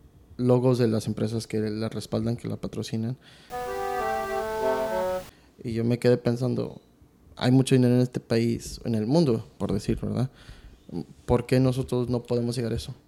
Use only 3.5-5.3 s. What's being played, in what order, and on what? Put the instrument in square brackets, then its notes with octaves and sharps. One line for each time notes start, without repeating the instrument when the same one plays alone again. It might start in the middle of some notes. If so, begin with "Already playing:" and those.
Already playing: [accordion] B3
G4
A3
A3
C3
F#3